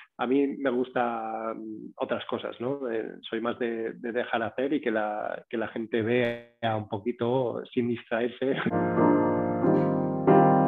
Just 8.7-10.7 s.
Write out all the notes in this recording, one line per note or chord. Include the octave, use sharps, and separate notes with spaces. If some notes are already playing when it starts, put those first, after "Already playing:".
Already playing: G#2 F3 A#3 D4 F4
G#2 F3 A#3 D4 F4
D#3 G3 C4 F4
D#3 G3 C4 F4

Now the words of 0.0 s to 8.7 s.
A mí me gustan otras cosas, ¿no? Eh, soy más de, dejar hacer y que la, que la gente vea un poquito sin distraerse